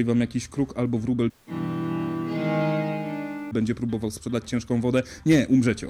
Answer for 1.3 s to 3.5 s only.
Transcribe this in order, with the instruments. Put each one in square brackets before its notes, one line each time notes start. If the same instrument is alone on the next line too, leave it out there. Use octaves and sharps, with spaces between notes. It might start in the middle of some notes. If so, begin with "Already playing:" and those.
[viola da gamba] G2 B2 E3
D#3 G#3 G#4
D4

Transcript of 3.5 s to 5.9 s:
będzie próbował sprzedać ciężką wodę, nie, umrzecie